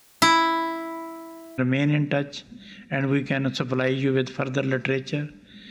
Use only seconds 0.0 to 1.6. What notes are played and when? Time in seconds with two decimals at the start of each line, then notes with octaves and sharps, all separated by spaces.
0.22 E4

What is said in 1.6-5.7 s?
remain in touch, and we can supply you with further literature.